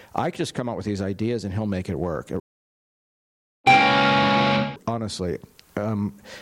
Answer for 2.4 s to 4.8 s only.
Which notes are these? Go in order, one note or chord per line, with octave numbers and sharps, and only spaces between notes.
C#2 E3 A#3 C#4 G5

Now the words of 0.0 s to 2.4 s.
I just come up with these ideas and he'll make it work.